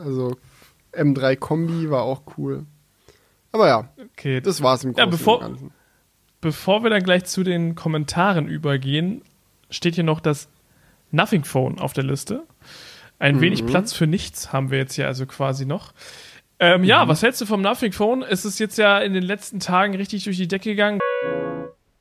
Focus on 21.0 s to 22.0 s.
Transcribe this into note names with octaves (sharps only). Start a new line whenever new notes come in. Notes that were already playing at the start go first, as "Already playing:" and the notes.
Already playing: B4 C#5
E2 C#3 F3